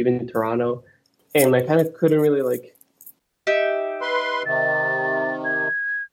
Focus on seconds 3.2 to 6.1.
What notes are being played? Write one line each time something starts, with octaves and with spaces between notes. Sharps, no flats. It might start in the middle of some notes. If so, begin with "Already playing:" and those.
D#4 G4 E5
B4 C6
C3 D#3 A6
G#6